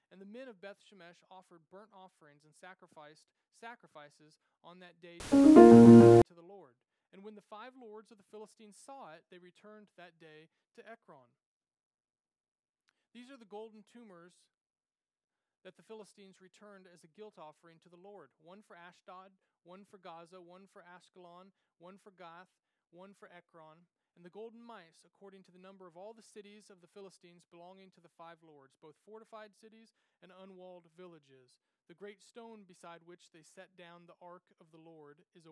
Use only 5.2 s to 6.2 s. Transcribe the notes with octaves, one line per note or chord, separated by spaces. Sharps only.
C#4
D#4
A#3 F4
A#2
A#2
A#2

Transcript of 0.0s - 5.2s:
And the men of Beth Shemesh offered burnt offerings and sacrificed sacrifices on that day